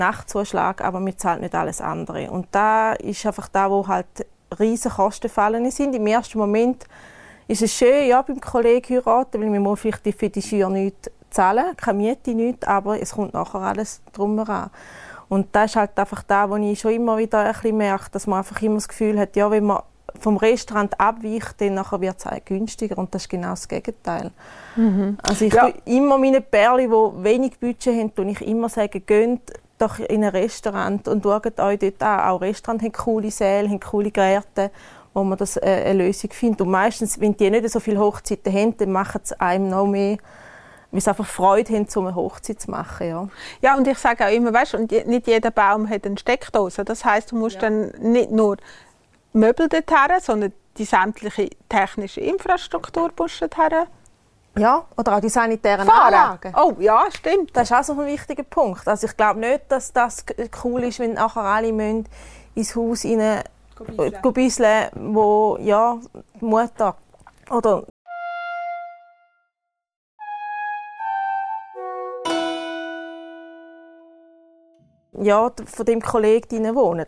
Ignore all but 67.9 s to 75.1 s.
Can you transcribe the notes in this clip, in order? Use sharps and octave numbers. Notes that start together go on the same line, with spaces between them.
F5
G#5
G5 A5
F#4 B4
E4 B4 F#5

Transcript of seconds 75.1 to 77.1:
ja, von dem Kollegen wohnen.